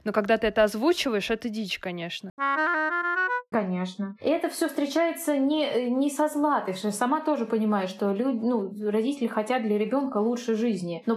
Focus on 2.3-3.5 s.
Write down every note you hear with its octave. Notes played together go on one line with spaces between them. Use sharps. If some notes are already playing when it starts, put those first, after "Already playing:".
C#4
D#4
F4
D#4
F4
F4
F#4
B4